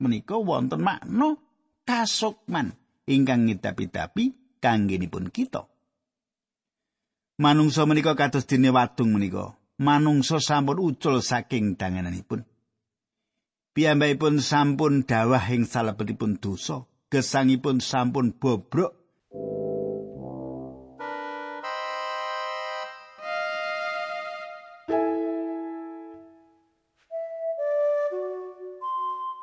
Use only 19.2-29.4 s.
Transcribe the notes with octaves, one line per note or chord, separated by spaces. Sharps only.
G#1 A3 C#4 G4 B4 E5
C2
D4 A#4 B4
C5 D#5 G5 B5 C6 E6
D#5 F5
E4 A4 E5 G#5
E5
D5
F#4
C6